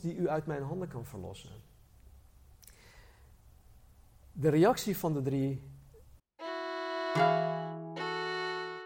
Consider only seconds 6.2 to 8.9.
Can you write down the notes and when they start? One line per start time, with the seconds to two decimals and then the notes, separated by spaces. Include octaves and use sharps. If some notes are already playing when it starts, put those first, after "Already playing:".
6.40 E4 F#4
7.15 E3 G#4 F5
7.96 F#4 A4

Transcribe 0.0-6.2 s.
die u uit mijn handen kan verlossen? De reactie van de drie